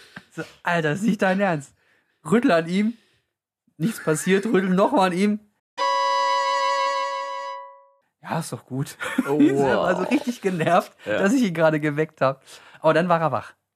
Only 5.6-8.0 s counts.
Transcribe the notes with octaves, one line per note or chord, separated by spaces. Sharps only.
C#5 B5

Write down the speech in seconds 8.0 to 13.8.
Ja, ist doch gut. Oh, Ich war also richtig genervt, Ja. dass ich ihn gerade geweckt habe. Aber dann war er wach.